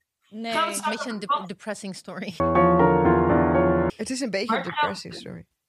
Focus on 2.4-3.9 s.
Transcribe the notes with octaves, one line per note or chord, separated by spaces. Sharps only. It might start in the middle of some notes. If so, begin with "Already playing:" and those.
Already playing: E2 C#5 C#6
F3 C#5 C#6
D3 A#4 A#5
E2 F4 F5
E2 D4 D5
F3 C#5 C#6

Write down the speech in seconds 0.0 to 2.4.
Nee. Een beetje een de- depressing story.